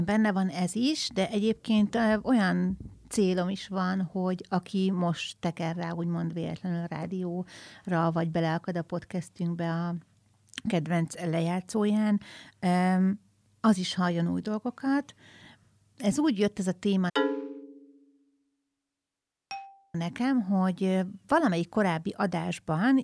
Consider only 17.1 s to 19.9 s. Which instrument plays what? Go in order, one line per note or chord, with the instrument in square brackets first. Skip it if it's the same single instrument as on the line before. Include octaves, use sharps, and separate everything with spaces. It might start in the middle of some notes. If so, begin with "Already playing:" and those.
[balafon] C#4 D4 G#4 A4 C5
G5